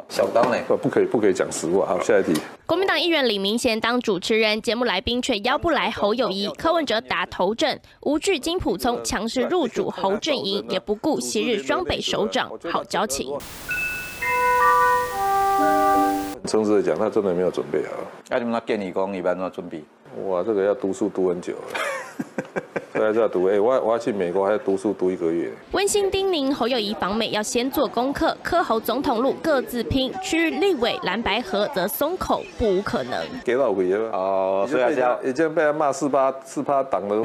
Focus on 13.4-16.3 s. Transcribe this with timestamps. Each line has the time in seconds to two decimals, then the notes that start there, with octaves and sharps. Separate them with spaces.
13.69 F#6 E7
14.22 B4 A#6 C7 E7
14.59 A#5 D6 A#6
15.13 G4
15.58 D4 D#5 F#6
15.94 D4 B4